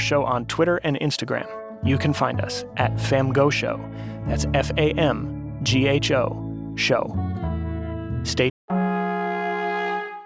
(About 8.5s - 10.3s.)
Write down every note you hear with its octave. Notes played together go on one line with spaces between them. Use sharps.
F#3 F4 G#4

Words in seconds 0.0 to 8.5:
show on Twitter and Instagram, you can find us at FamGho Show. That's F A M G H O Show. Stay